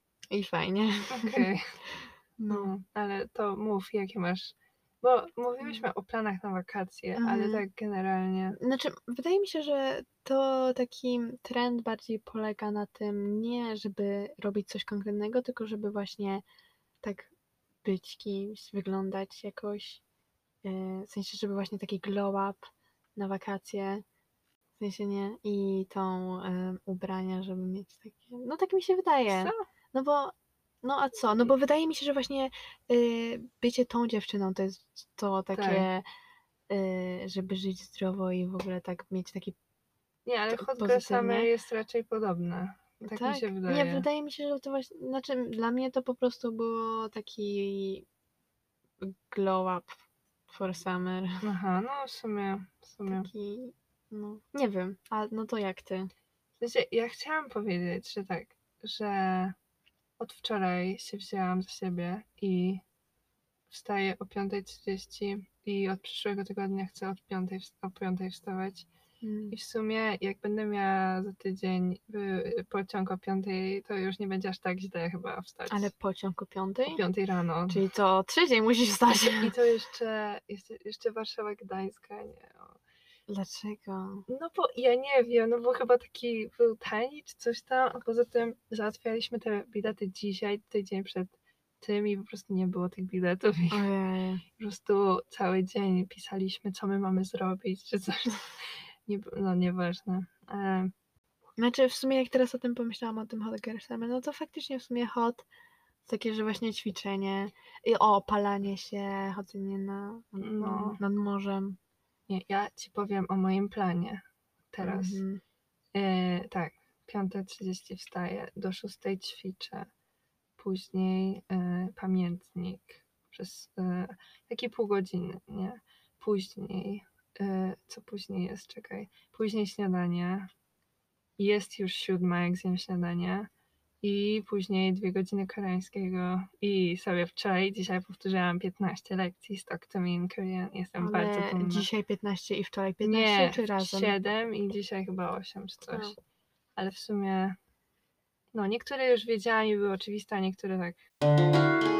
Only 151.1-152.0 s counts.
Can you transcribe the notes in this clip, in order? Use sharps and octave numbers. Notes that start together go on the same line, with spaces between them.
D3
F3
E4 F#4 F5
A3 G#4